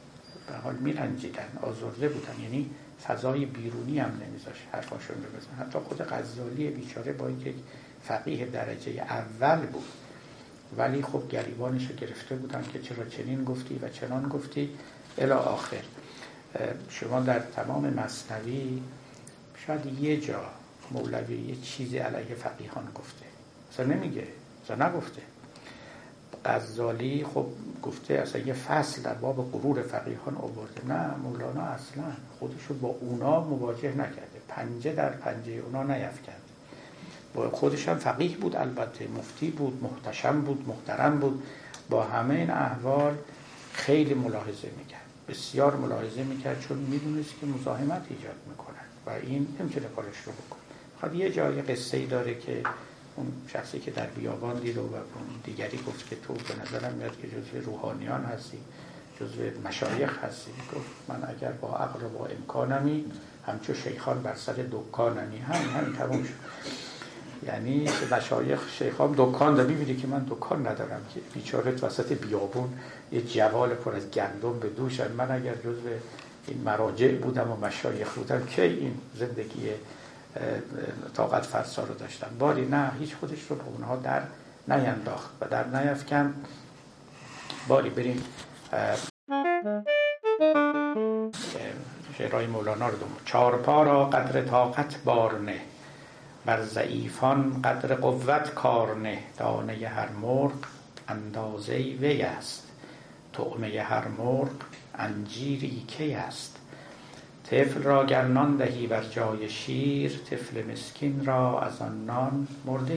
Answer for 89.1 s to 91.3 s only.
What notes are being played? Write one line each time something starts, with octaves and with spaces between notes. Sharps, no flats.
C#4
F4
G#3
D5
A4
D#4
D4
D4
A3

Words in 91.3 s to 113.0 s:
شعرهای مولانا رو دوم. چار پا را قدر طاقت بارنه بر ضعیفان قدر قوت کارنه. دانه هر مرغ اندازه وی است. طعمه هر مرغ انجیری کی است. طفل را گر نان دهی بر جای شیر طفل مسکین را از آن نان مرده